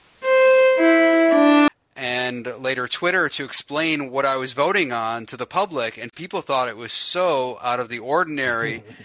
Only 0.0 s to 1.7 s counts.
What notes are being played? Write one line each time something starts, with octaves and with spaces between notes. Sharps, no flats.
C5
E4
D4